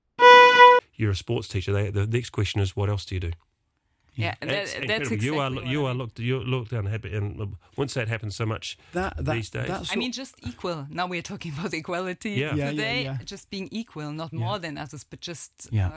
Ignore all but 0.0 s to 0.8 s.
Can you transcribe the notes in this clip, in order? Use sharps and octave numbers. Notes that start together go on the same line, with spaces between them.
B4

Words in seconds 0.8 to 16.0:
you're a sports teacher. They, the next question is, what else do you do? Yeah, that, That's that's incredible. exactly you are what you I are looked you looked unhappy, and once that happens so much That, that these days. that's I mean, just equal. Now we're talking about equality Yeah. Yeah, yeah, today. yeah. Just being equal, not more than others, but just Yeah.